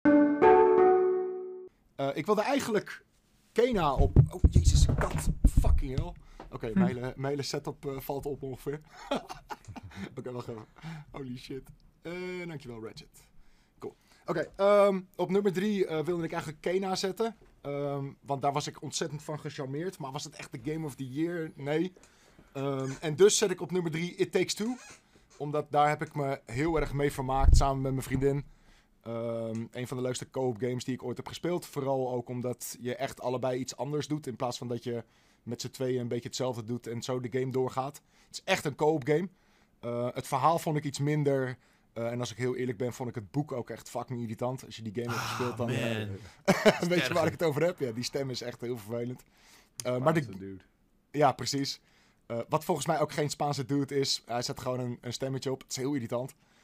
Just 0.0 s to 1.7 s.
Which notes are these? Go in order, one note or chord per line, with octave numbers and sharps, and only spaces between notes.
D4
F#4 A4
F#4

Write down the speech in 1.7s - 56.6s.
ik wilde eigenlijk Kena op... Oh, jezus, kat. Fucking hell. Oké, mijn, hele, mijn hele setup eh, valt op ongeveer. Oké, wacht even. Holy shit. Eh dankjewel, Ratchet. Cool. Oké, ehm, op nummer 3 wilde ik eigenlijk Kena zetten. Ehm, want daar was ik ontzettend van gecharmeerd. Maar was het echt de Game of the Year? Nee. Ehm, en dus zet ik op nummer 3 It Takes Two. Omdat daar heb ik me heel erg mee vermaakt samen met mijn vriendin. Ehm, een van de leukste co-op games die ik ooit heb gespeeld. Vooral ook omdat je echt allebei iets anders doet. In plaats van dat je met z'n tweeën een beetje hetzelfde doet en zo de game doorgaat. Het is echt een co-op game. Eh, het verhaal vond ik iets minder. Eh, en als ik heel eerlijk ben, vond ik het boek ook echt fucking irritant. Als je die game hebt gespeeld, dan Man. weet je waar ik het over heb. Ja, die stem is echt heel vervelend. Eh, maar de, dude. ja, precies. Eh, wat volgens mij ook geen Spaanse dude is. Hij zet gewoon een, een stemmetje op. Het is heel irritant.